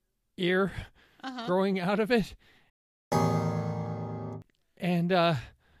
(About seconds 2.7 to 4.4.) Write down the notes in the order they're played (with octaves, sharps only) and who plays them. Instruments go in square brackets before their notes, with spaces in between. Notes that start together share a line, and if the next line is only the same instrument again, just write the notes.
[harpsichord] A1 E2 D#3 G#4 C#5